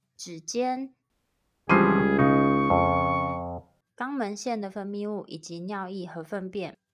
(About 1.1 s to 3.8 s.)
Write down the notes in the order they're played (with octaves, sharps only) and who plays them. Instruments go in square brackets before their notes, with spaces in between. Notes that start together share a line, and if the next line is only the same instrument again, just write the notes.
[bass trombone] C#2 [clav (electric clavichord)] E3 F3 C4 [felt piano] G3 C7 D#7 [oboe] G#4
[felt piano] C#3 [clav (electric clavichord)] D#4 [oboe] C#6
[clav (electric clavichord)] F2